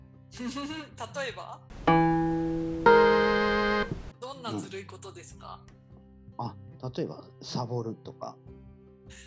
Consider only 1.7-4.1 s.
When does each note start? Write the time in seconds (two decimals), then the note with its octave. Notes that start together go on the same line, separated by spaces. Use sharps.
1.87 E3
2.86 G#3 A#4 C5